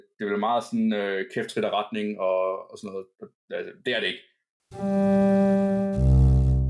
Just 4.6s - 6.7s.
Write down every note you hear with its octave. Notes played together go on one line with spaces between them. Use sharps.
G3
C2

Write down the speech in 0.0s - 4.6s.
det ville meget sådan øh, kæft retning og, og sådan noget. Altså, det er det ikke.